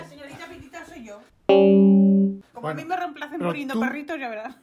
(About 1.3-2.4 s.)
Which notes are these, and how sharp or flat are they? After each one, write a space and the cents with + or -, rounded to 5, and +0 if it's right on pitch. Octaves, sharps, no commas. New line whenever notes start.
G3 +0 C#4 +0